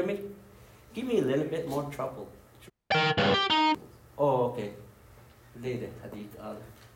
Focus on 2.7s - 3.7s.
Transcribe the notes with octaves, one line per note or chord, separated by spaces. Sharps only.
A#4 G5
C#2 G2
G4
D#4